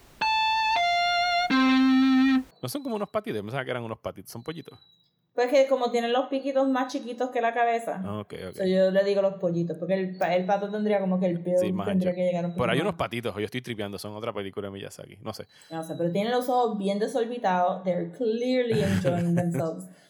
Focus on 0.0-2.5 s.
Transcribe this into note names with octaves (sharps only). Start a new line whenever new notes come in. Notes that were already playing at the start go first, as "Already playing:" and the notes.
A5
F5
C4